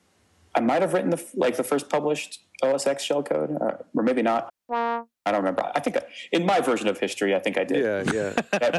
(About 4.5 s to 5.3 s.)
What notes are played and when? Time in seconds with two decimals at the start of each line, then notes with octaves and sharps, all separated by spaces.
4.70 A#3